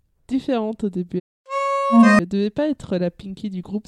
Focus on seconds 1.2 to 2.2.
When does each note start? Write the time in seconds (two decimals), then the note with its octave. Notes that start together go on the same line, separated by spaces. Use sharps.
1.48 C#5
1.92 A#3
1.98 C#5
2.02 G#3 C5 D#5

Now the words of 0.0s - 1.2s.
différente au début.